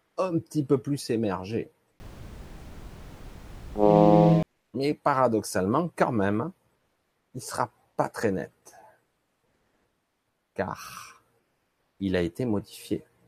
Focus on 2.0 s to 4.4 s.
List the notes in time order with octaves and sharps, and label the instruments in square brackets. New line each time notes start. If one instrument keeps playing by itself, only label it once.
[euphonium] G#2 [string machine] E3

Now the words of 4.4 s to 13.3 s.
Mais paradoxalement, quand même, il sera pas très net. Car il a été modifié,